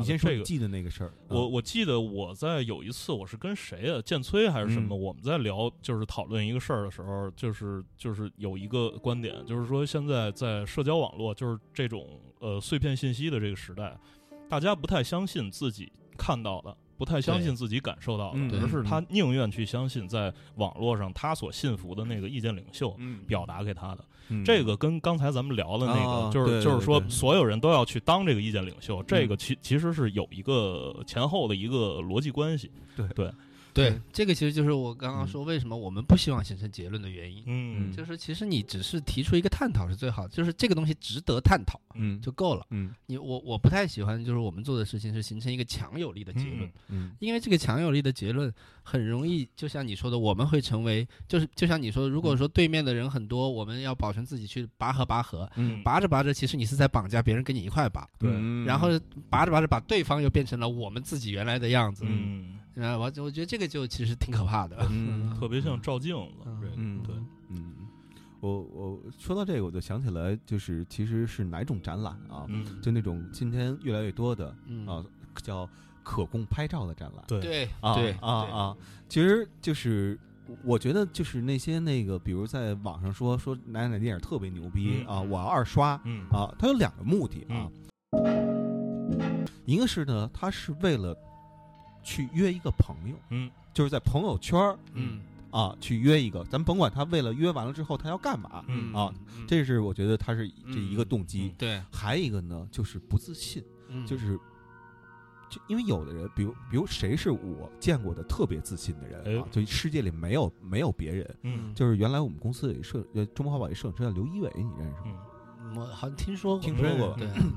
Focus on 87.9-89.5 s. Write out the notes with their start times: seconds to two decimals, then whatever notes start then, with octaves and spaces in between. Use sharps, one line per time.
88.13 C#3 F#3 A#3 D#5
88.36 D#5
89.08 A2 E3 A3 C4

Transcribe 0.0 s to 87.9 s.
你先说记得那个事儿。我我记得我在有一次，我是跟谁啊？建崔还是什么？我们在聊，就是讨论一个事儿的时候，就是就是有一个观点，就是说现在在社交网络，就是这种呃碎片信息的这个时代，大家不太相信自己看到的。不太相信自己感受到的，而是他宁愿去相信在网络上他所信服的那个意见领袖表达给他的。这个跟刚才咱们聊的那个，就是就是说，所有人都要去当这个意见领袖，这个其其实是有一个前后的一个逻辑关系。对对。对，这个其实就是我刚刚说为什么我们不希望形成结论的原因。嗯，就是其实你只是提出一个探讨是最好的，就是这个东西值得探讨，嗯，就够了。嗯，你我我不太喜欢，就是我们做的事情是形成一个强有力的结论。嗯，因为这个强有力的结论很容易，就像你说的，我们会成为，就是就像你说，如果说对面的人很多，我们要保存自己去拔河拔河，嗯，拔着拔着，其实你是在绑架别人跟你一块拔，对，然后拔着拔着，把对方又变成了我们自己原来的样子。嗯。啊，我我觉得这个就其实挺可怕的，嗯，特别像照镜子，嗯，对，嗯，我我说到这个，我就想起来，就是其实是哪种展览啊？嗯，就那种今天越来越多的啊，叫可供拍照的展览，对对啊啊啊，其实就是我觉得就是那些那个，比如在网上说说哪哪电影特别牛逼啊，我要二刷，嗯啊，它有两个目的啊，